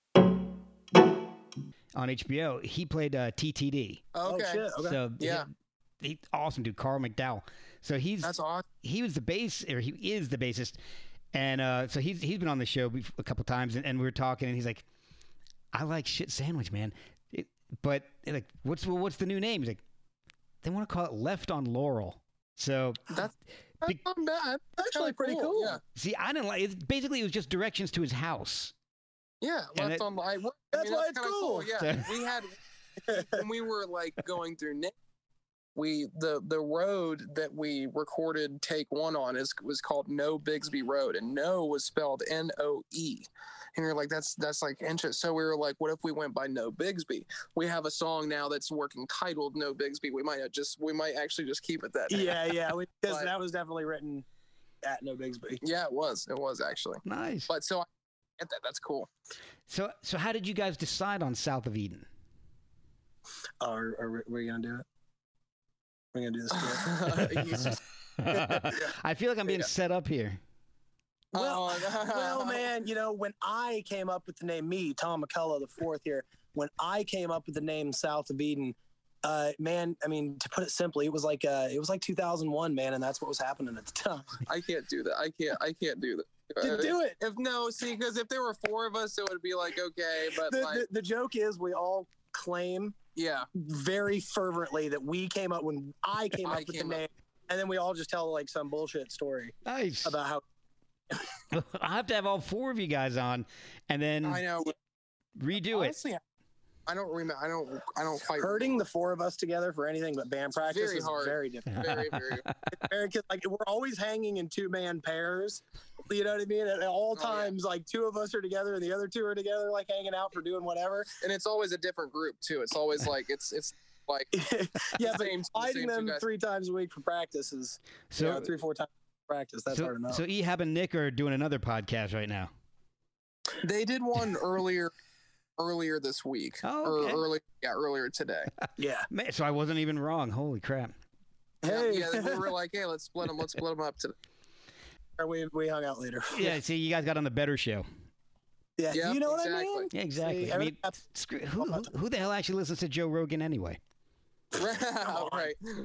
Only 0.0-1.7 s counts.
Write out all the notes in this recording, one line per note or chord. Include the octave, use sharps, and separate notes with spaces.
B1 A2
E3 A3 E4 F#4 A5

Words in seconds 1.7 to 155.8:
on hbo he played uh, ttd oh Okay. shit okay So Yeah. he, he awesome dude, Carl McDowell. So he's That's awesome. he was the bass or he is the bassist, and uh, so he's he's been on the show a couple times, and, and we were talking, and he's like, "I like shit sandwich, man," it, but like, what's well, what's the new name? He's like, they want to call it Left on Laurel. So That's, that's Be- not. That's Actually pretty cool. Yeah. see, I didn't like it. Basically, it was just directions to his house. Yeah, And left it- on the. I, I That's mean, why that's it's kinda cool. Yeah, we had when we were like going through Nick. We the the road that we recorded take one on is was called Noe Bixby Road, and No was spelled N O E, and you're like that's that's like interest. So we were like, what if we went by Noe Bixby? We have a song now that's working titled Noe Bixby. We might just we might actually just keep it that. name. yeah yeah because that was definitely written at noe bixby yeah, it was it was actually. Nice. But so I get that. That's cool. So so how did you guys decide on South of Eden? oh, are, are, we- we gonna do it we're gonna do this? I feel like I'm being Yeah. set up here. Well, Oh, well, man, you know, when I came up with the name me, Tom McCullough, the fourth here, when I came up with the name South of Eden, uh, man, I mean, to put it simply, it was like uh, it was like 2001, man, and that's what was happening at the time. I can't do that. I can't. I can't do that. Didn't do it. If no, see, because if there were four of us, it would be like okay, but The, like the, the joke is, we all claim yeah, very fervently that we came up when I came I up with the came up- name, and then we all just tell like some bullshit story Nice. about how I'll have to have all four of you guys on and then I know. redo it. Honestly, I don't remember. I don't. I don't quite. Hurting the four of us together for anything but band practice Very is hard. very difficult. Very, very. Very, 'cause, like we're always hanging in two man pairs. You know what I mean? At all Oh, yeah. times, like two of us are together and the other two are together, like hanging out for doing whatever. and it's always a different group too. It's always like it's it's like yeah, but same- fighting same them three times a week for practice is So, you know, three, four times for practice. That's hard enough. so Ehab and Nick are doing another podcast right now. they did one earlier earlier this week Oh, or early yeah earlier today. yeah. Man, so I wasn't even wrong. Holy crap. Hey, Yeah, we were like, hey, let's split them. Let's split them up today. we we hung out later. Yeah, see, you guys got on the better show. Yeah, Yep, you know what I mean? Yeah, exactly. See, I mean, everything- screw, who, who, who the hell actually listens to Joe Rogan anyway? right.